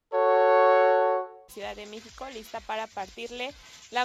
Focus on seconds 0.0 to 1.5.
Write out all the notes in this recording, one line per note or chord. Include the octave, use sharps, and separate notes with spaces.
F#4 A4 C#5